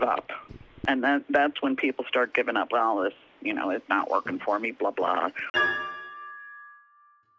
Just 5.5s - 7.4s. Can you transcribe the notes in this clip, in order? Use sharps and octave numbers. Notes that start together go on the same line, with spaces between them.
D6 G#6 A6 F7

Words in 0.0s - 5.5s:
up, and that that's when people start giving up. Well, this you know it's not working for me, blah blah,